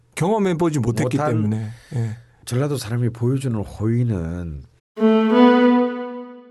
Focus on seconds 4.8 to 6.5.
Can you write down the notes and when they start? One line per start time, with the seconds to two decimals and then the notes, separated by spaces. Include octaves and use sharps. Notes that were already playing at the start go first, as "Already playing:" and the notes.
4.98 A3
5.33 B3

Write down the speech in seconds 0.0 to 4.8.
경험해보지 못했기 때문에. 예. 전라도 사람이 보여주는 호의는